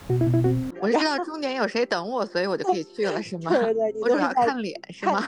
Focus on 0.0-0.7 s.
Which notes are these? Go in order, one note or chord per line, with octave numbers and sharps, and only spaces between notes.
B2 F#4
E4
B2
E4
C4 F#4